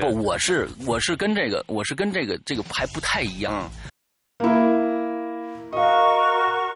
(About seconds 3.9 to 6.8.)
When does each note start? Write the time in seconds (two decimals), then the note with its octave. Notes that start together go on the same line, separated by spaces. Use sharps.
4.40 A#3 E4
5.73 F#4 A#4 D#5 F5 C#6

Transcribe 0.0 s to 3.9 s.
不，我是我是跟这个我是跟这个这个还不太一样，